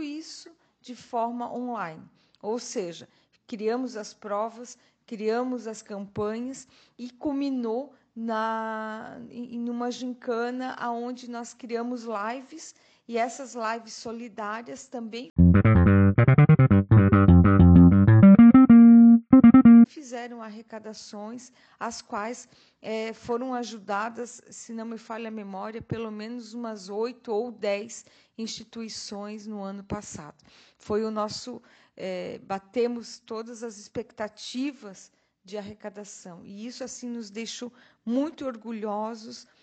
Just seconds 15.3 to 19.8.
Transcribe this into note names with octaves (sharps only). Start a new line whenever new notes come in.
F2
G2
A2
F2
G2
A#2
C3
D3
D#3
C3
G2
A2
G2
G2
F2
G2
F2
F2
G2
A2
G3
A#3
C4
A#3
C4
A#3
C4
A#3